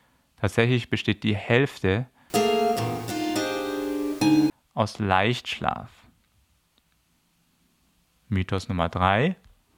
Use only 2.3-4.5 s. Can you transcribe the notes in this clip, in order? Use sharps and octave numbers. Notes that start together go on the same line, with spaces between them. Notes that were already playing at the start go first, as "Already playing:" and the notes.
A3 A#3 G#4 F5
E2 G2 A#2
D4 D#4 F4
D4 G4 G#4 C5 D#5
D2 D3 D#4 G#5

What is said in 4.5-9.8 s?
aus Leichtschlaf. Mythos Nummer 3.